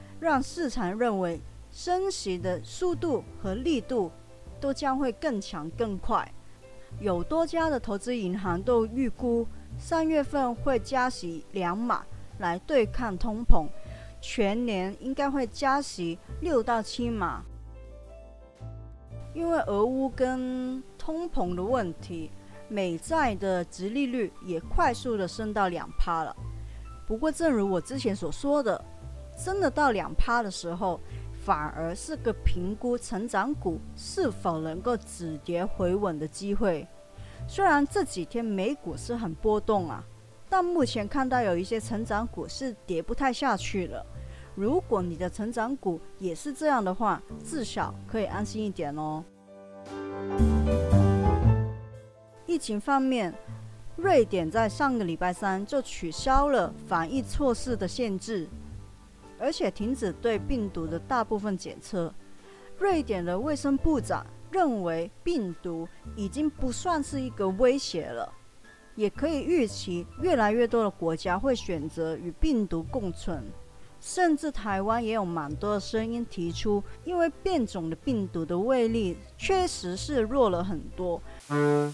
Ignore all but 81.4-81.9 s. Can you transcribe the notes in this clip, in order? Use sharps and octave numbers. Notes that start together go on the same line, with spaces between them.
D3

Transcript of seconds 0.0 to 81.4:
让市场认为升息的速度和力度都将会更强更快。有多家的投资银行都预估三月份会加息两码来对抗通膨，全年应该会加息六到七码。因为俄乌跟通膨的问题，美债的值利率也快速的升到两趴了。不过，正如我之前所说的，真的到两趴的时候，反而是个评估成长股是否能够止跌回稳的机会。虽然这几天美股是很波动啊，但目前看到有一些成长股是跌不太下去了。如果你的成长股也是这样的话，至少可以安心一点哦。疫情方面，瑞典在上个礼拜三就取消了防疫措施的限制，而且停止对病毒的大部分检测。瑞典的卫生部长认为病毒已经不算是一个威胁了，也可以预期越来越多的国家会选择与病毒共存。甚至台湾也有蛮多的声音提出，因为变种的病毒的威力确实是弱了很多，